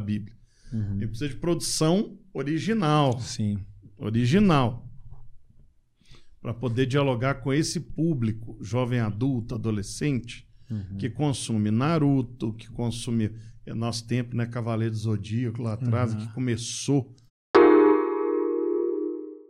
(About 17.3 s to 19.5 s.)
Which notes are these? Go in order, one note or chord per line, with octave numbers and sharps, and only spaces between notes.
D#4 F4 G4 G#4 A#4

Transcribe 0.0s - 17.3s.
Bíblia. Uhum. Ele precisa de produção original Sim. original para poder dialogar com esse público, jovem adulto, adolescente, que consome Naruto, que consome é nosso tempo, né, Cavaleiro do Zodíaco lá atrás, que começou